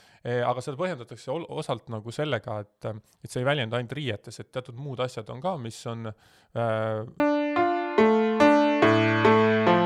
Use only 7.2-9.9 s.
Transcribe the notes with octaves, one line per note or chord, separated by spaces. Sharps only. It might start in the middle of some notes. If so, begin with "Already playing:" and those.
Already playing: D4
F4
A3
D4
A2
A3
F3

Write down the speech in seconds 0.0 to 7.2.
eh,, aga seda põhjendatakse osalt nagu sellega, et et see ei väljenda ainult riietes, et teatud muud asjad on ka, mis on äh,